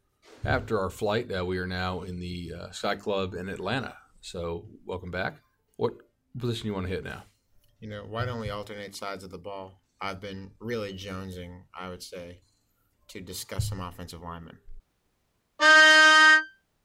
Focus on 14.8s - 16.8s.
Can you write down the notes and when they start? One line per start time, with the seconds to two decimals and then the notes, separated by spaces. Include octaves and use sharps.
15.61 D#4 D#5 G6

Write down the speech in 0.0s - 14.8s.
after our flight. Uh, we are now in the uh, Sky Club in Atlanta. So, welcome back. What position do you want to hit now? You know, why don't we alternate sides of the ball? I've been really jonesing, I would say, to discuss some offensive linemen.